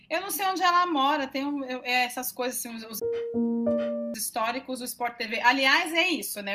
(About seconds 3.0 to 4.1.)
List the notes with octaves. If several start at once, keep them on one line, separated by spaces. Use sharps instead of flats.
A#4
A#3
D5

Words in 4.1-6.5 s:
históricos do Sport TV. Aliás, é isso, né?